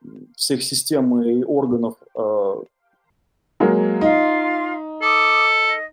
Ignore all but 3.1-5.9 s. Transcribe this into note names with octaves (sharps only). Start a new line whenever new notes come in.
F#3 G#3 A#3
D#4 F4 F5 C6
A4 D6 D#6
D#5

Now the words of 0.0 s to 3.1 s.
всех систем и органов э,